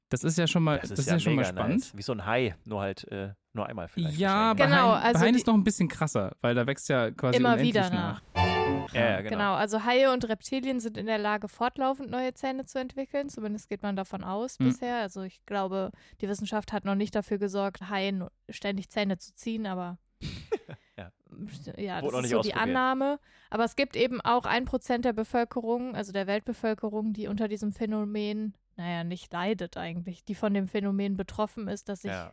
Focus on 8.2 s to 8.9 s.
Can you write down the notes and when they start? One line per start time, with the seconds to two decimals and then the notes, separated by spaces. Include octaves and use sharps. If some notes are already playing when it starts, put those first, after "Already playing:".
8.35 F#2 F#4 A4 D5 F5 A5
8.51 G2
8.66 C#3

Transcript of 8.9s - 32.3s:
nach. Ja, ja, genau. Genau, also Haie und Reptilien sind in der Lage, fortlaufend neue Zähne zu entwickeln. Zumindest geht man davon aus Hm. bisher. Also ich glaube, die Wissenschaft hat noch nicht dafür gesorgt, Haien ständig Zähne zu ziehen, aber Ja. ja, das ist so die. Annahme. Aber es gibt eben auch ein Prozent der Bevölkerung, also der Weltbevölkerung, die unter diesem Phänomen, naja, nicht leidet eigentlich, die von dem Phänomen betroffen ist, dass sich Ja.